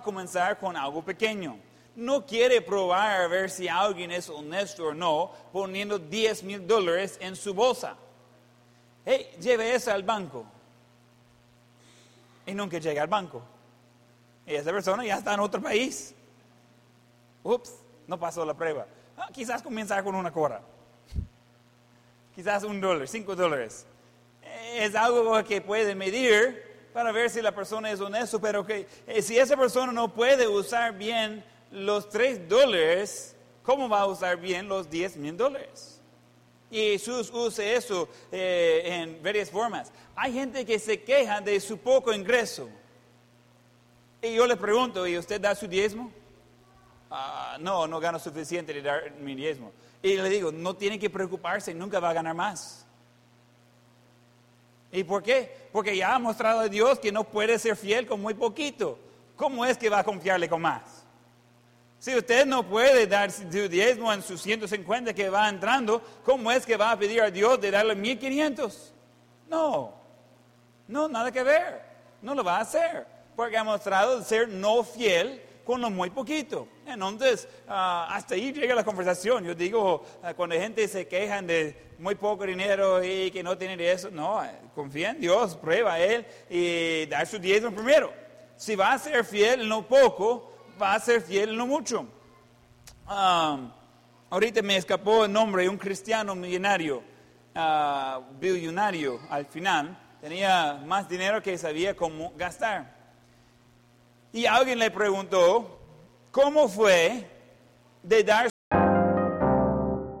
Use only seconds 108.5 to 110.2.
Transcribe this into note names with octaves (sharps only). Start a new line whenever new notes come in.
G2 F3 C4 D#4 G#5
F5
D#5
D2 C3 G3 D4